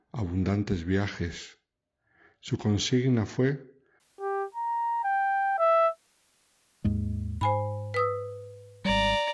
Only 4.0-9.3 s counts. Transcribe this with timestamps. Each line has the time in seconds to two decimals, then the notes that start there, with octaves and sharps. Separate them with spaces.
4.21 G4
4.55 A#5
5.04 G5
5.58 E5
6.84 D#2 G#2 G#3
7.41 G#2 C5 G#5 B5
7.94 B4 D#6 E6
8.85 G#1 G3 D5 A#5